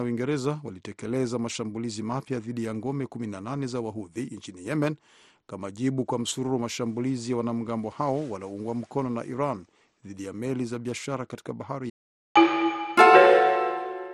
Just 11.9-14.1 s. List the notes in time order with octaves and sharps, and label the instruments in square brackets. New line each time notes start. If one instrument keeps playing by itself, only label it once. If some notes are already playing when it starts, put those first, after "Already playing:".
[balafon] E4 G#5
[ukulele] F4 A4 F#5
[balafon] F#4 B4 C#5